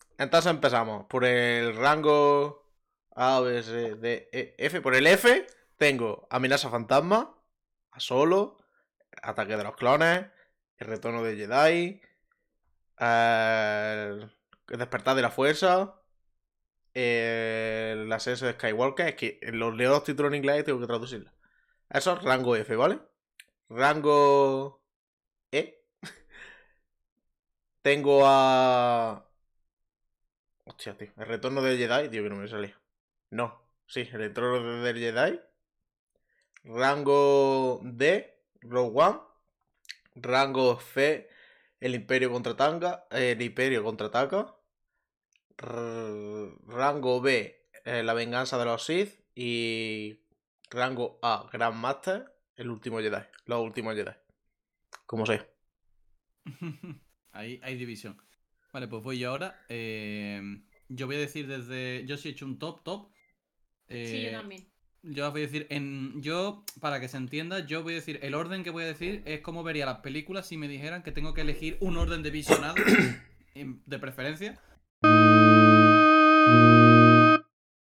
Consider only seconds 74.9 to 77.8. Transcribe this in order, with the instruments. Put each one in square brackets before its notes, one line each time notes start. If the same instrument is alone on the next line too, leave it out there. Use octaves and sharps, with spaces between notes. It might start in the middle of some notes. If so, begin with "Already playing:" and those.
[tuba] A2 [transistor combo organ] D#4
[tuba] A#2